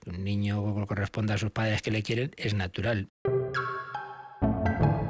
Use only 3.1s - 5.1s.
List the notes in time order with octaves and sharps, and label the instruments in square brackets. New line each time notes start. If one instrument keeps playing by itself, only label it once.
[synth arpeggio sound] C3 G4
C#6 E6 F6 G6 G#6
G#5 G6
B1 F#2 A2 A3
F2 A3 E5 F5 G6 B6
A1 A2 D3 G#5